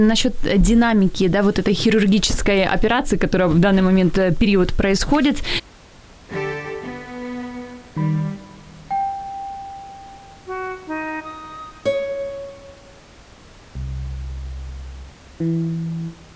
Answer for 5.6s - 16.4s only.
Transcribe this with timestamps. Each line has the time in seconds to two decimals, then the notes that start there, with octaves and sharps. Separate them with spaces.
6.30 D3 G4 A4
6.82 B3
7.96 D#3 G3 B5
8.91 G5
10.47 F#4
10.87 D#4
11.24 D#6
11.85 C#5
13.75 C2
15.40 E3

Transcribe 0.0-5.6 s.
насчет динамики, да, вот этой хирургической операции, которая в данный момент э, период происходит,